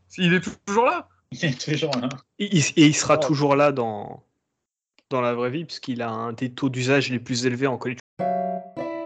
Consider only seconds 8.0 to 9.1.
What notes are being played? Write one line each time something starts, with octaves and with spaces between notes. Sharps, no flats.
F#3 G3 E5 F5
E4 D5 E5